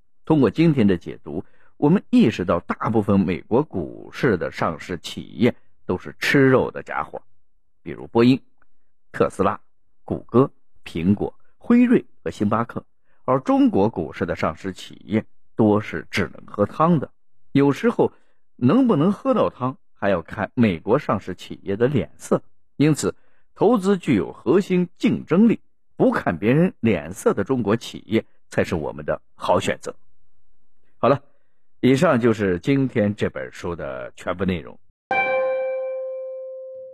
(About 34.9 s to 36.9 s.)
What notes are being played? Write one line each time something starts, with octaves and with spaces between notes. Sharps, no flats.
C5 G5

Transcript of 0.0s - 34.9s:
通过今天的解读，我们意识到，大部分美国股市的上市企业都是吃肉的家伙。比如波音、特斯拉、谷歌、苹果、辉瑞和星巴克，而中国股市的上市企业多是只能喝汤的。有时候能不能喝到汤，还要看美国上市企业的脸色。因此，投资具有核心竞争力、不看别人脸色的中国企业才是我们的好选择。好了，以上就是今天这本书的全部内容。